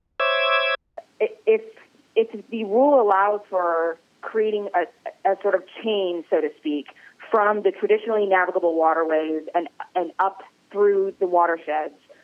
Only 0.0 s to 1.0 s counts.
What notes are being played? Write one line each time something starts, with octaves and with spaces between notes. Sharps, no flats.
C5 C#5 E5 D6 E6 G#6